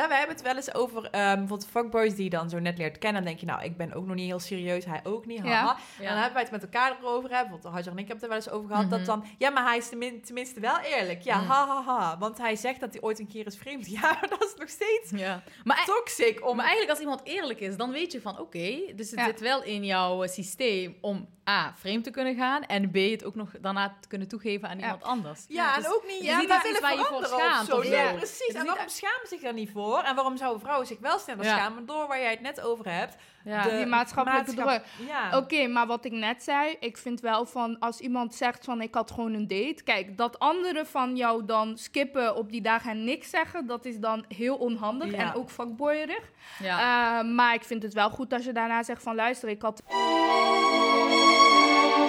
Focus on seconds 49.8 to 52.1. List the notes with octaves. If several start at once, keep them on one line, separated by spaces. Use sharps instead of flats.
A#3 E4 G4 B5
C#6
A#3 C#4 E4
C#6
A#3 D4 G4